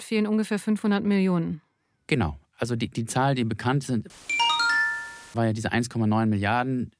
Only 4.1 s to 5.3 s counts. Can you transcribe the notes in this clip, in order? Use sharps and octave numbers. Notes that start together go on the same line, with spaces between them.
D7
A#5
D#6
F6
A6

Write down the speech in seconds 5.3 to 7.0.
war ja diese 1,9 Milliarden.